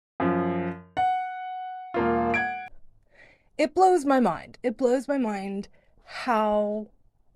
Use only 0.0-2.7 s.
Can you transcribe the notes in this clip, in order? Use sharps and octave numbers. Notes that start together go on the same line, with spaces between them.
F#2 F3
F#5
E1 A#3 F4
F#5 G#6 D7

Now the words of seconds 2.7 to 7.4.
it blows my mind. It blows my mind how